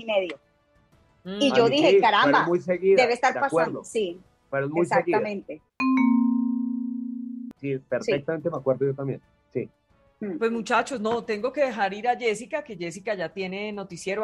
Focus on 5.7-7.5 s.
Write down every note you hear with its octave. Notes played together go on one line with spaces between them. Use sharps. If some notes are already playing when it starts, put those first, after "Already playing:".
C4
A#3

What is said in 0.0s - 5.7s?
medio. Y yo dije, caramba, debe estar pasando. Sí, pero muy exactamente.